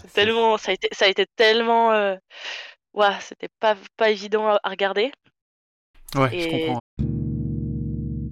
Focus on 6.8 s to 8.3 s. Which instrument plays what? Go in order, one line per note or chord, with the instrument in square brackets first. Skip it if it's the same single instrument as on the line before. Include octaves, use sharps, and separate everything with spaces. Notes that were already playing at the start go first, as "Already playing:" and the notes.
[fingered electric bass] C#2 A#2 D#3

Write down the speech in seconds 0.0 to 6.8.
tellement, ça a été, ça a été tellement, euh, ouais, c'était pas, pas évident à, regarder. Ouais, je Et comprends.